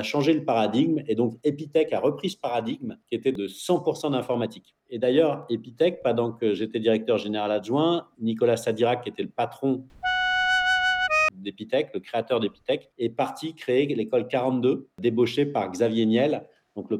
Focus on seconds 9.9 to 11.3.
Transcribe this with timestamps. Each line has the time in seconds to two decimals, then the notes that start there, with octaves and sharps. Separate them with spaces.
10.03 F#5
11.09 D#5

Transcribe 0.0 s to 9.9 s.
changé le paradigme et donc Epitech a repris ce paradigme qui était de 100% d'informatique. Et d'ailleurs, Epitech, pendant que j'étais directeur général adjoint, Nicolas Sadirac, qui était le patron